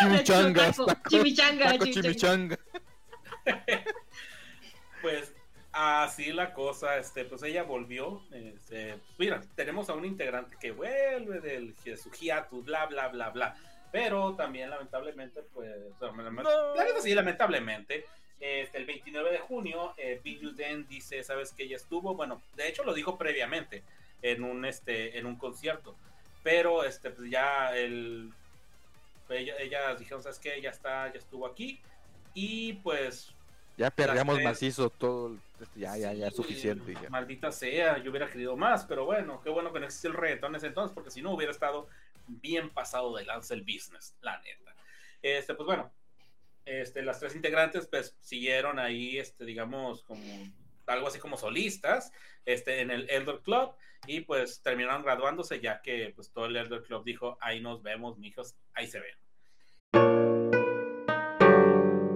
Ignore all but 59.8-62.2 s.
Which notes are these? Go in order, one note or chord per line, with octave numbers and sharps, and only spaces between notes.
A#2 D4 C#5
B4
D#4
G2 D3 F#3 G4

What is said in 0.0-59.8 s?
Chimichangas, Nacho Taco, taco- Chimichanga, taco chimichanga. chimichanga. Pues así la cosa, este, pues ella volvió. Este, pues, mira, tenemos a un integrante que vuelve del, de su hiatus, bla, bla, bla, bla. Pero también, lamentablemente, pues, o sea, la neta sí, lamentablemente, este, el 29 de junio, eh, Bill Den dice, ¿sabes que ella estuvo? Bueno, de hecho lo dijo previamente en un, este, en un concierto. Pero, este, pues ya el, ella, ellas dijeron, ¿sabes qué? Ya está, ya estuvo aquí. Y pues Ya perreamos tres. macizo todo. el- Ya, ya, ya, Sí, suficiente. ya. Maldita sea, yo hubiera querido más, pero bueno, qué bueno que no existió el reggaetón en ese entonces, porque si no hubiera estado bien pasado de lanza el business, la neta. Este, pues bueno, este, las tres integrantes pues siguieron ahí, este, digamos, como algo así como solistas este, en el Elder Club y pues terminaron graduándose ya que pues todo el Elder Club dijo, ahí nos vemos, mijos, ahí se ven.